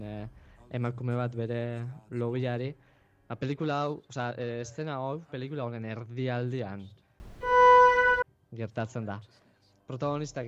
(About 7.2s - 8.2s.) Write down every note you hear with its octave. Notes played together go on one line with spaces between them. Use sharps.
B4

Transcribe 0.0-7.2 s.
eh, emakume bat bere logiari. A ba, pelikula hau, oza, e, estena hau, pelikula honen erdialdian